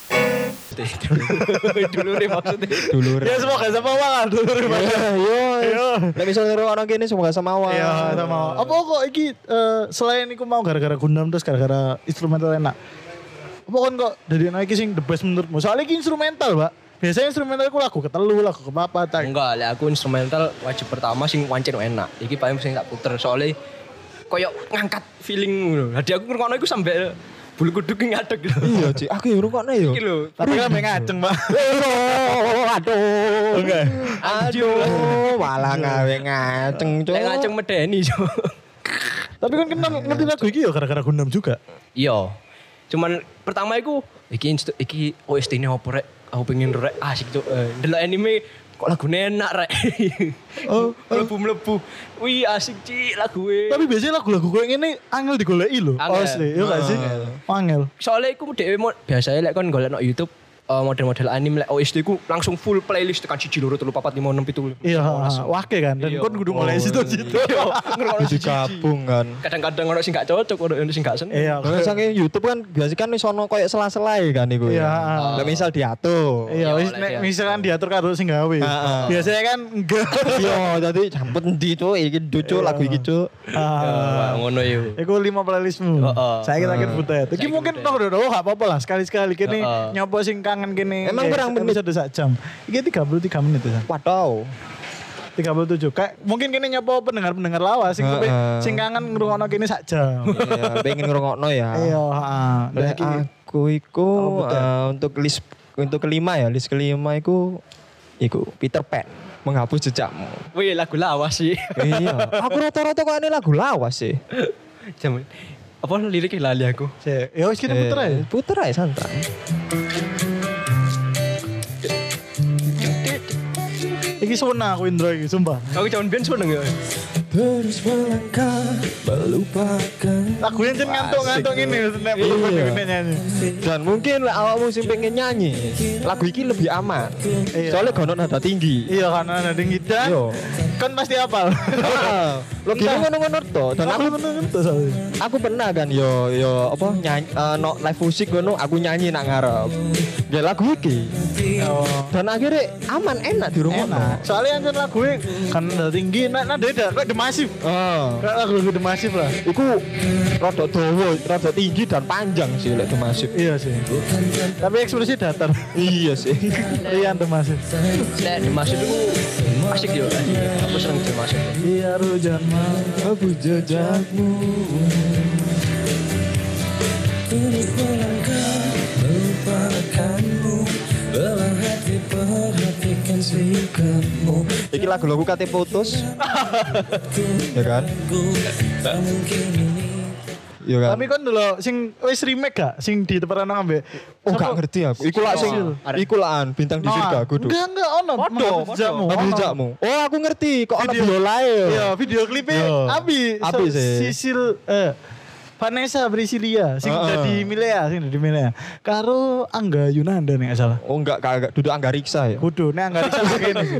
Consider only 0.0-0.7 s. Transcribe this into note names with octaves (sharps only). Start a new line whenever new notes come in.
F2 C#3 G#3 B3 F#4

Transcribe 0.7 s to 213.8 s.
maksudnya. Dulure maksudnya. Dulu. Ya semoga sama lah dulu. Ya, yo. Nek misalnya ngero orang gini semoga sama awal. Iya, sama. Apa kok iki eh, selain iku mau gara-gara Gundam terus gara-gara instrumental enak. Apa kan kok dari iki sing the best menurutmu? Soalnya iki instrumental, Pak. Biasanya instrumental iku lagu ketelu, lagu kepapa, tak. Enggak, lek aku instrumental wajib pertama sing wancen enak. Iki paling sing tak puter soalnya koyo ngangkat feeling ngono. Hadi aku ngrungokno iku sampe bulu kuduk ngadeg gitu. Iya, Cik. Aku yo rungokno yo. Iki lho. Tapi kan main ngaceng, Pak. Oh, aduh. Oke. Aduh, malah ngawe ngaceng, Cuk. Lek ngaceng medeni yo. Tapi kan kenal ngerti lagu iki ya gara-gara Gundam juga. Iya. Cuman pertama iku iki iki OST ini opo rek? Aku pengen rek asik tuh. Eh, Delok anime kok lagune enak rek. Oh, mlebu-mlebu. Wih asik Ci lagu Tapi biasanya lagu-lagu kayak gini angel digoleki lho. Angel. Asli, iya gak sih? Angel. Soalnya aku dhewe biasanya lek kon golek no YouTube eh, model-model anime lek OST ku langsung full playlist tekan 1 loro 3 4 5 6 7. Iya, wake kan. Dan Iya. kon kudu mulai situ-situ. Jadi gabung kan. Kadang-kadang ono sing gak cocok, ono sing gak seneng. Iya. Kalau saking YouTube kan biasa kan wis ono koyo sela-sela kan iku. Iya. ya. Lah misal diatur. Iya, Iya, wis misalkan diatur karo sing gawe. Heeh. Biasanya kan enggak. Iya, dadi jampet ndi cuk iki cuk lagu iki cuk. Ah. Ngono yo. Iku lima playlistmu. Saya kita kira butet. Iki Saiki mungkin toh dodo gak apa-apa lah sekali-sekali kini nyopo sing kangen kini. Emang berang menit? Episode sak jam. Iki 33 menit ya. Waduh. 37. Kayak mungkin kini nyopo pendengar-pendengar lawas sing kepe- Heeh. sing kangen ngrungokno kini sak jam. Iya, pengen ngrungokno ya. Iya, heeh. Aku iku eh, untuk list untuk kelima ya, list kelima iku iku Peter Pan menghapus jejakmu. Wih, lagu lawas sih. iya, aku rata-rata kok ini lagu lawas sih. Jaman. Apa liriknya lali aku? Ya wis kita puter aja. Eh, Puter aja santai. Iki sona aku Indra iki, sumpah. Aku jaman ben seneng ya. Terus melangkah melupakan. Lagu yang jen ngantuk-ngantuk ini nek Iya. nyanyi. Dan mungkin lah awakmu sing pengen nyanyi, lagu iki lebih aman. Iya. Soalnya gono nada tinggi. Iya karena ada tinggi dan Iya. Kan pasti hafal. Lo gini ngono-ngono to. Dan Aku soalnya. aku pernah kan yo yo apa nyanyi eh, no live musik ngono aku nyanyi nak ngarep. Ya lagu iki. Oh. Dan akhirnya aman enak di rumah. Enak. Soalnya yang lagu kan tinggi, nah nah beda, kayak The Massive. Oh. Kayak lagu-lagu The Massive lah. Iku rada dawa, rada tinggi dan panjang sih lek itu masif. Iya sih. Tapi ekspresi datar. Iya sih. Massive. Lek dimasuk itu asik ya, juga iya. aku seneng game asik biar hujan aku jejakmu. Terus melangkah melupakanmu. Belang hati perhatikan sikapmu. Ini lagu lagu kate putus Ya kan? Tak mungkin ini. Ya kan? Tapi kan dulu sing wis remake gak sing di tempat nang ambek. Oh gak ngerti aku. Iku lah sing iku lah bintang di surga kudu. Enggak enggak ono. Podo, Jamu. Tapi. Oh aku ngerti kok ono video lain. Iya, video klipnya Iya. Abi. Abi sih. Sisil eh Vanessa Brisilia sing Heeh. dadi Milea sing dadi Milea. Karo Angga Yunanda nih salah. Oh enggak kagak duduk angga riksa ya. Kudu, nek enggak bisa kene sih.